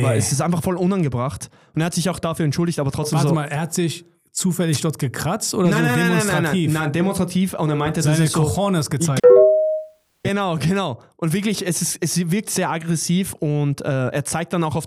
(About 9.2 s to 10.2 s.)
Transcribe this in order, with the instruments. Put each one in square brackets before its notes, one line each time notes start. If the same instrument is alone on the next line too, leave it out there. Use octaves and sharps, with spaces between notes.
[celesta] B4
G4
D#5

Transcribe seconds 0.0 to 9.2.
aber es ist einfach voll unangebracht und er hat sich auch dafür entschuldigt, aber trotzdem Warte so. mal, er hat sich zufällig dort gekratzt oder Nein, so nein, nein, nein, nein, demonstrativ? nein, nein, demonstrativ und er meinte, das Seine ist so, Cojones gezeigt.